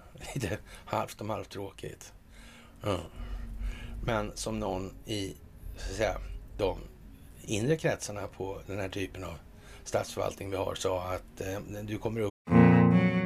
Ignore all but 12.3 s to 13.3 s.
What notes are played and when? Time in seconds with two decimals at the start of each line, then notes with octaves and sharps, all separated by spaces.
12.48 F2 A#2
12.91 F#3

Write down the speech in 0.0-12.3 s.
Lite halvt om halvt tråkigt. Ja. Men som någon i, så att säga, de inre kretsarna på den här typen av statsförvaltning vi har sa att eh, du kommer